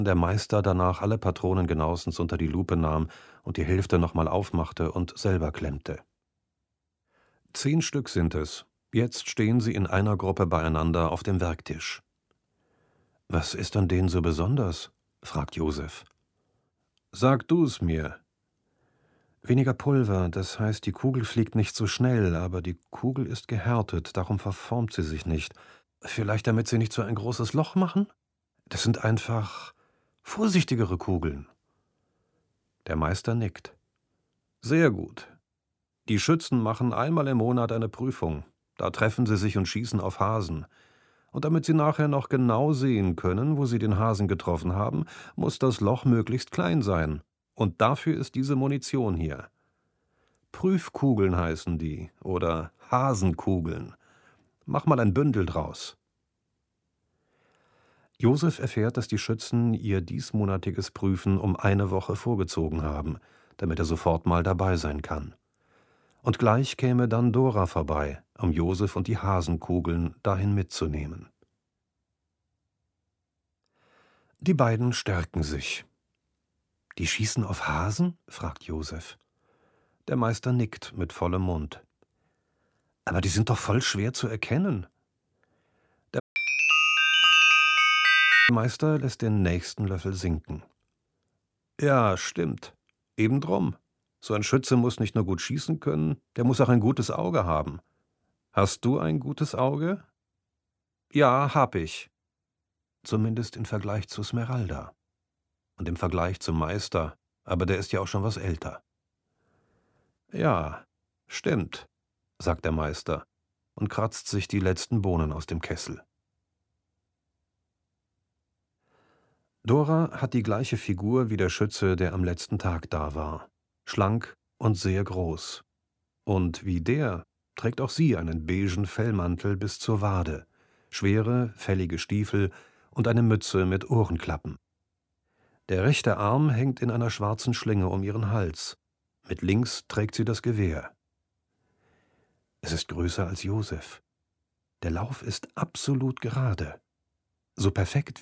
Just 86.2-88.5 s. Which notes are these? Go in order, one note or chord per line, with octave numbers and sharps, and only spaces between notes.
D7
D#7
E7
D#6 F7
G6 F7
F#7
D#6 F7
E7
D#7
D#6 D7
D#6 C#7
G6 B6
F#6 A#6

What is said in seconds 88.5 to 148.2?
Meister lässt den nächsten Löffel sinken. Ja, stimmt. Eben drum. So ein Schütze muss nicht nur gut schießen können, der muss auch ein gutes Auge haben. Hast du ein gutes Auge? Ja, hab ich. Zumindest im Vergleich zu Smeralda. Und im Vergleich zum Meister, aber der ist ja auch schon was älter. Ja, stimmt, sagt der Meister und kratzt sich die letzten Bohnen aus dem Kessel. Dora hat die gleiche Figur wie der Schütze, der am letzten Tag da war. Schlank und sehr groß. Und wie der trägt auch sie einen beigen Fellmantel bis zur Wade, schwere, fällige Stiefel und eine Mütze mit Ohrenklappen. Der rechte Arm hängt in einer schwarzen Schlinge um ihren Hals. Mit links trägt sie das Gewehr. Es ist größer als Josef. Der Lauf ist absolut gerade. So perfekt